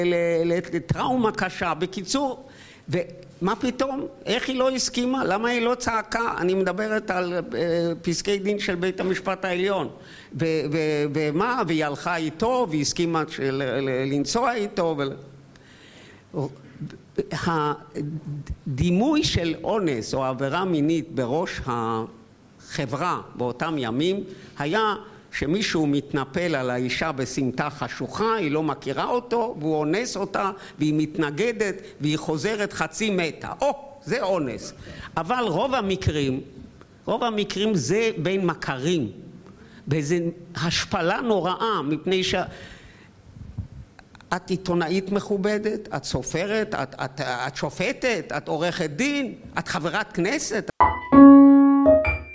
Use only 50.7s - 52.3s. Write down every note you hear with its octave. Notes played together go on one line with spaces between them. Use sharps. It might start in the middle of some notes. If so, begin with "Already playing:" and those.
B5
C#4
D#5
D7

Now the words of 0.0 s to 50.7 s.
לטראומה קשה. בקיצור, מה פתאום? איך היא לא הסכימה? למה היא לא צעקה? אני מדברת על uh, פסקי דין של בית המשפט העליון. ומה? והיא הלכה איתו והסכימה של, לנסוע איתו. ו... הדימוי של אונס או עבירה מינית בראש החברה באותם ימים היה שמישהו מתנפל על האישה בסמטה חשוכה, היא לא מכירה אותו, והוא אונס אותה, והיא מתנגדת, והיא חוזרת חצי מתה. או, זה אונס. אבל רוב המקרים, רוב המקרים זה בין מכרים, באיזו השפלה נוראה, מפני ש... את עיתונאית מכובדת, את סופרת, את, את, את שופטת, את עורכת דין, את חברת כנסת,